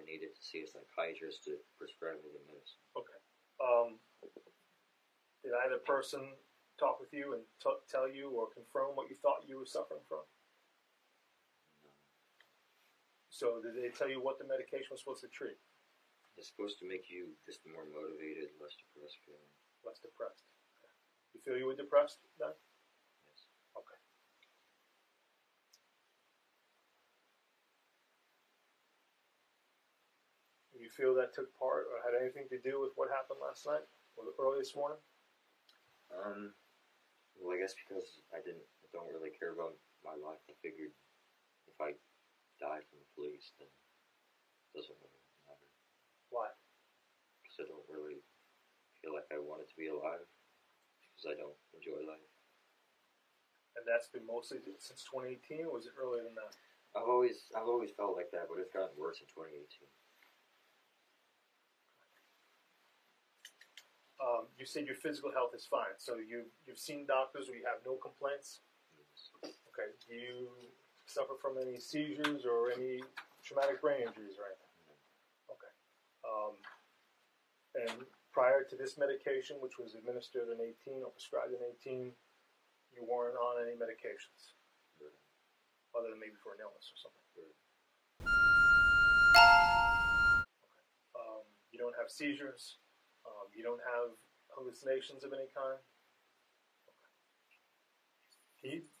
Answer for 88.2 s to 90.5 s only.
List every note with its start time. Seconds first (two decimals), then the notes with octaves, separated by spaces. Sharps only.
88.26 F6
89.35 F5 A5 A#5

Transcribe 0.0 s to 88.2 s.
I needed to see a psychiatrist to prescribe me the medicine. Okay. Um, did either person talk with you and t- tell you or confirm what you thought you were suffering from? No. So did they tell you what the medication was supposed to treat? It's supposed to make you just more motivated, less depressed feeling. Less depressed. Okay. You feel you were depressed then? Yes. Okay. Do you feel that took part or had anything to do with what happened last night or early this morning? Um, well, I guess because I didn't, I don't really care about my life. I figured if I die from the police, then it doesn't really matter. Why? Because I don't really feel like I wanted to be alive. Because I don't enjoy life. And that's been mostly since 2018, or was it earlier than that? I've always, I've always felt like that, but it's gotten worse in 2018. Um, you said your physical health is fine, so you you've seen doctors, or you have no complaints. Okay. Do you suffer from any seizures or any traumatic brain injuries or anything? Okay. Um, and prior to this medication, which was administered in 18 or prescribed in 18, you weren't on any medications other than maybe for an illness or something.